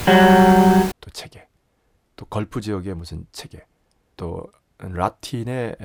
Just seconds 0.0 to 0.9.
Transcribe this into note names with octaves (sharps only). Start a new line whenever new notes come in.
F#3 G3